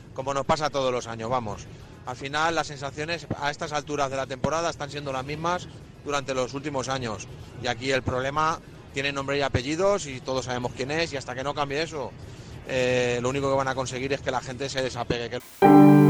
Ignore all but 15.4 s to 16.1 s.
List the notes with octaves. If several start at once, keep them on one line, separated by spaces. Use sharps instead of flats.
D3 G3 G5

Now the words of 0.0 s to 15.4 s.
Como nos pasa todos los años, vamos al final las sensaciones a estas alturas de la temporada están siendo las mismas durante los últimos años. Y aquí el problema tiene nombre y apellidos y todos sabemos quién es y hasta que no cambie eso, eh, lo único que van a conseguir es que la gente se desapegue, que es